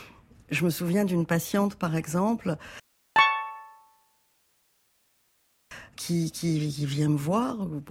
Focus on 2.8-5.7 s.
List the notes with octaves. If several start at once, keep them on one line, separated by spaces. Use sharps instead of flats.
A5 C#6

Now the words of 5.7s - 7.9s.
qui, qui, vient me voir,